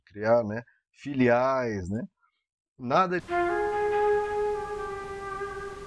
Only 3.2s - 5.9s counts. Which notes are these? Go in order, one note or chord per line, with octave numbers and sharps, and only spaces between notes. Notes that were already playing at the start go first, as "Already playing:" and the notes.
F4
G#4
G#4
G#4
G#4
G4
G#4
G4